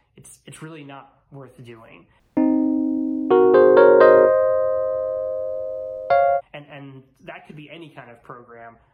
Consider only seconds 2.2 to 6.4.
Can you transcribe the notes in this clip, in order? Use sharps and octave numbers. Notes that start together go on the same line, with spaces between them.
C4 D#4
F#4 A#4
G#4 C5
A#4 C#5
C5 D#5
C#5 F5